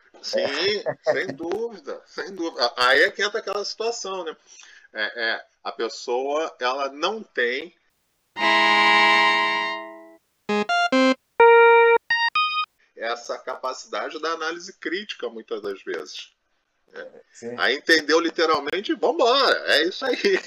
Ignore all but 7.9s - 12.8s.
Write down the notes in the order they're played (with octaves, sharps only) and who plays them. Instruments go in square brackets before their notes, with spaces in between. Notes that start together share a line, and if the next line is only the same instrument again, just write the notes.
[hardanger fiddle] G#3 E4 [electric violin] A#5 C6
[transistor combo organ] G#3
F5
C4
[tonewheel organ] A#4
A#5
D#6